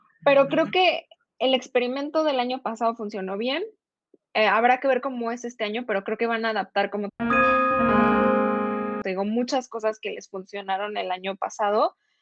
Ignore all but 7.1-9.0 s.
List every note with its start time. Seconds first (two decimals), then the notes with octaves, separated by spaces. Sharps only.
7.20 A#3
7.30 C4 D#6 G#6 D#7
7.71 C4
7.79 A#3
7.89 G#3
7.97 A#3
8.12 C4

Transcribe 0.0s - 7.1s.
Pero creo que el experimento del año pasado funcionó bien. Eh, habrá que ver cómo es este año, pero creo que van a adaptar, como